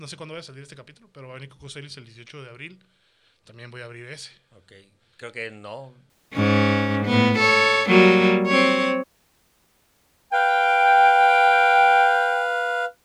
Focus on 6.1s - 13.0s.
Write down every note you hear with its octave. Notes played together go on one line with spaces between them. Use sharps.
G#2 C#4
A2 B3
A4 C#5
F#3 G3 A#3
C4 C#5
B4 F5 G5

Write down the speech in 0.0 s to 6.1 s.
No sé cuándo va a salir este capítulo, pero va a venir Coco Celis el 18 de abril. También voy a abrir ese. Ok. Creo que no.